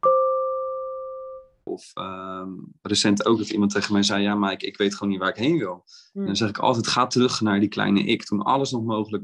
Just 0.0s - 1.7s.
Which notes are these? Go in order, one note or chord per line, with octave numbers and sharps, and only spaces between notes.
C5 D6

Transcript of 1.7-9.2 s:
Of uh, recent ook dat iemand tegen mij zei, ja, maar ik, ik weet gewoon niet waar ik heen wil. En dan zeg ik altijd, ga terug naar die kleine ik, toen alles nog mogelijk